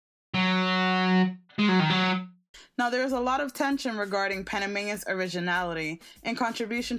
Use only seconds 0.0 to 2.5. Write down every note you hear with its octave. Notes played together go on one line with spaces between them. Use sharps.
F#3
G#3
F#3
D#3
F#3